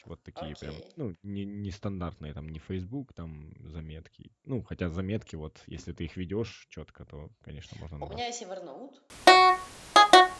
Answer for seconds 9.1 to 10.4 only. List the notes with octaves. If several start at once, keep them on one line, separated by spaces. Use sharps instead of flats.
F#4
G#4
F#4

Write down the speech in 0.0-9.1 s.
Вот такие прям, ну, не, не стандартные, там, не Facebook, там, заметки. Ну, хотя заметки, вот, если ты их ведешь четко, то, конечно, можно... У меня есть Evernote.